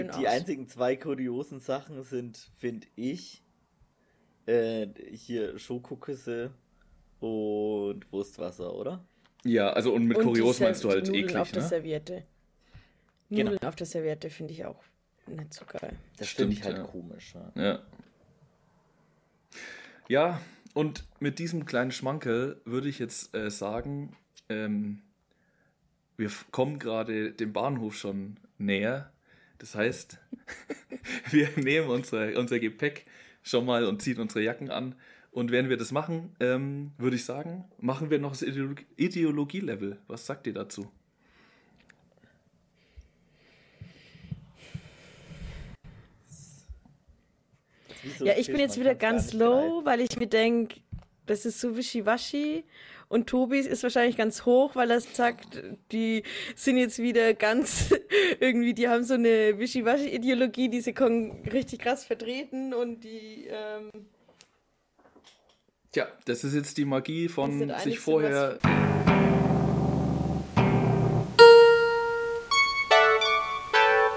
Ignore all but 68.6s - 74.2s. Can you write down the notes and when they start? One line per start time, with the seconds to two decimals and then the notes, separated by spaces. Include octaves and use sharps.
68.64 G1 E2
69.06 F1 D#2 C3 G3
70.56 D#1 B1 G3
71.39 A#4
72.51 C#6 C#7
72.91 A4 D5 E5 F#5 C#6
73.21 C#6 D6
73.73 A4 B4 C#5 G5 A5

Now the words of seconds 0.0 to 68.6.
die aus. einzigen zwei kuriosen Sachen sind, finde ich, äh, hier Schokoküsse und Wurstwasser, oder? Ja, also und mit und kurios meinst du halt Nudeln eklig, auf ne? der Serviette. Nudeln genau. auf der Serviette finde ich auch nicht so geil. Das finde ich halt ja. komisch. Ja. ja. Ja, und mit diesem kleinen Schmankel würde ich jetzt äh, sagen, ähm, wir kommen gerade dem Bahnhof schon näher. Das heißt, wir nehmen unsere, unser Gepäck schon mal und ziehen unsere Jacken an und wenn wir das machen, ähm, würde ich sagen, machen wir noch das Ideologie-Level. Was sagt ihr dazu? ja, ich bin jetzt wieder ganz low, weil ich mir denke, das ist so wischiwaschi. Und Tobi ist wahrscheinlich ganz hoch, weil er sagt, die sind jetzt wieder ganz irgendwie, die haben so eine wischiwaschi-Ideologie, die sie richtig krass vertreten und die ähm, Tja, das ist jetzt die Magie von sich vorher